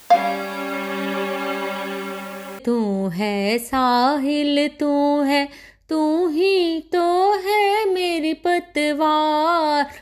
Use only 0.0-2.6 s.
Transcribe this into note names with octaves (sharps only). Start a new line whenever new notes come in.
G3 C#4 F5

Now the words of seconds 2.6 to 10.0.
तू है, साहिल तू है, तू ही तो है मेरी पतवार,